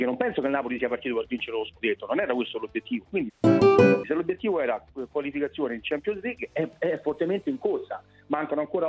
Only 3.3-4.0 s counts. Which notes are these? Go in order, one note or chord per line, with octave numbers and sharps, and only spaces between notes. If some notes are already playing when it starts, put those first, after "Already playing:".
C#3 G3 C#4 E4
G4
C#3 G3 C#4 B4